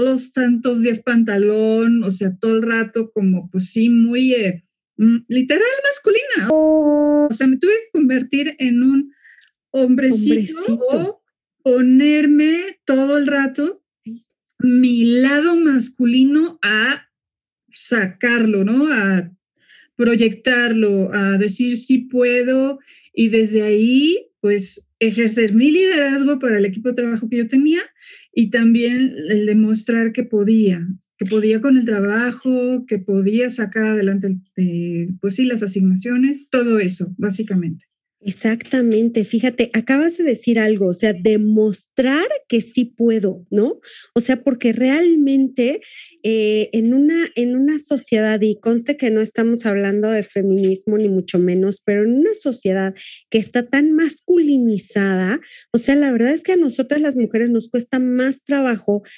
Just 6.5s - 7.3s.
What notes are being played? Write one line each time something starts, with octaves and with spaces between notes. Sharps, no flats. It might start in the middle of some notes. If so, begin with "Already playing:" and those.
Already playing: D#4
D4